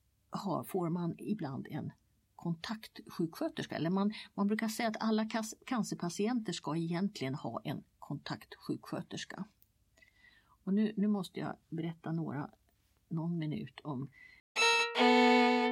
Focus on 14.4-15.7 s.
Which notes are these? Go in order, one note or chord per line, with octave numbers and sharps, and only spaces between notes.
A#4 E6
B3 A4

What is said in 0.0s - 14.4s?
har, får man ibland en kontaktsjuksköterska. Eller man, man brukar säga att alla cancerpatienter ska egentligen ha en kontaktsjuksköterska. Och nu, nu måste jag berätta några, någon minut om